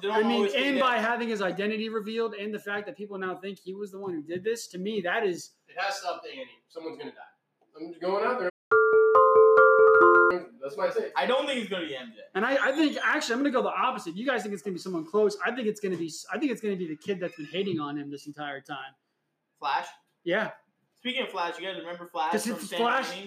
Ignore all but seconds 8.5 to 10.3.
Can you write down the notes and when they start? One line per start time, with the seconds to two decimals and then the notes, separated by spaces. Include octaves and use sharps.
8.71 A4 D6 F6
8.93 A4
9.15 C5 C6 D#6
9.36 A4
9.57 C5 D6 F6
9.79 A4
9.87 D#6
9.94 F6
10.01 F4 C6 D#6
10.15 F6